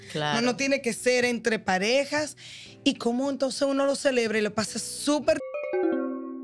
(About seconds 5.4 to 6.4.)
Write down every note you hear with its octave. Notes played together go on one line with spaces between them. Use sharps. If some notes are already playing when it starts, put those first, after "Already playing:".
Already playing: C5
D5
C5
F#4
E4
C4